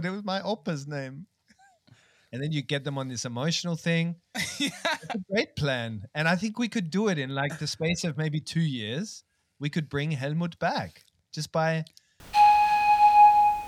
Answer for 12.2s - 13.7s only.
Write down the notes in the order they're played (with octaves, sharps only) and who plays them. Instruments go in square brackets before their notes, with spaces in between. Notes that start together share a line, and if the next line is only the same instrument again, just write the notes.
[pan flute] G#5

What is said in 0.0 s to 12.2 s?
It was my oppa's name. And then you get them on this emotional thing. It's a great plan. And I think we could do it in like the space of maybe two years. We could bring Helmut back just by